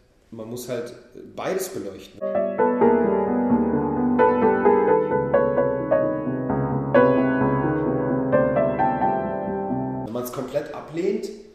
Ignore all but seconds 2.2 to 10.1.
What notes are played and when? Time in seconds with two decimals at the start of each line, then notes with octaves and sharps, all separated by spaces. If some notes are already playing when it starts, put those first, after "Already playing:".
Already playing: G3 C#5 D#5
2.35 G3 D5 E5
2.58 B3 A4 B4
2.81 D#2 G#4 A#4
3.04 G3
3.27 B3
3.50 D#2
3.73 D3
3.96 B3
4.19 B3 A4 B4
4.41 G3 G4 A4
4.65 G3 G#4 A#4
4.87 D#3 A4 B4
5.11 C#2 A4 B4
5.33 C#2 B4 C#5
5.56 C3 B4 C#5
5.79 D#3
5.91 C#5 D#5
6.02 D#3
6.26 C3
6.49 C#2
6.72 C#2
6.94 C3 B4 C#5
7.17 C3
7.41 C#2
7.64 D#3
7.86 C3
8.09 C3
8.32 D2 C5 D5
8.56 G3 D5 E5
8.78 D#3 G5 A5
9.01 G3 G5 A5
9.24 G3
9.47 G3
9.70 C3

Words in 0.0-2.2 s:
man muss halt beides beleuchten.